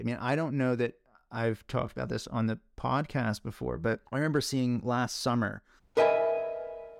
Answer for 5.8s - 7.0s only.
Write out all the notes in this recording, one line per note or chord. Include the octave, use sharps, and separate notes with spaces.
A#4 B4 D#5 E5 G5 G#5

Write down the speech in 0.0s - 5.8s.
I mean, I don't know that I've talked about this on the podcast before, but I remember seeing last summer.